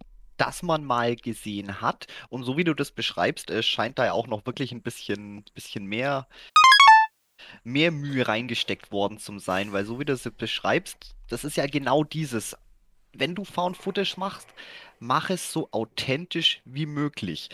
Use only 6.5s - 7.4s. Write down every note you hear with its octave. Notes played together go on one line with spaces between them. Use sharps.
D#6
C6
G#6
C#6
A5